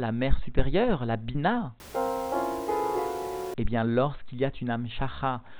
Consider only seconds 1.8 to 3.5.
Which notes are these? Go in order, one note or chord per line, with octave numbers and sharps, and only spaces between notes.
C4 A#4 F5
C#4 E4 F4
G#4 A4 B4
F#4 A4 F5 B5